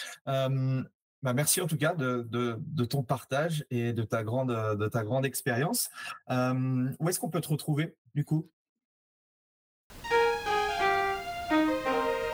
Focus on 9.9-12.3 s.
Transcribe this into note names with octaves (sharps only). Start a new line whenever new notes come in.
A#5
A#4 G#5
G#4 G5
G#5
F5
G4
D#4 D#5
C5
C4 A#4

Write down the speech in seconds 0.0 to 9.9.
Euh, bah merci en tout cas de, de, de, ton partage et de ta grande, de ta grande expérience. Euh, où est-ce qu'on peut te retrouver du coup?